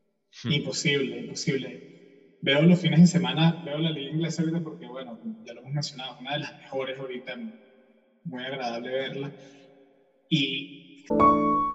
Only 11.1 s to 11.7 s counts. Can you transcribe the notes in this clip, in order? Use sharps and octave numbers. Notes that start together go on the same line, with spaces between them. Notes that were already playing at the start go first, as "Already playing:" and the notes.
Already playing: E3 A3 D4
C#6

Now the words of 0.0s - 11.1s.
Hmm. Imposible, imposible. Veo los fines de semana, veo la liga inglesa ahorita porque, bueno, ya lo hemos mencionado, una de las mejores ahorita, muy agradable verla y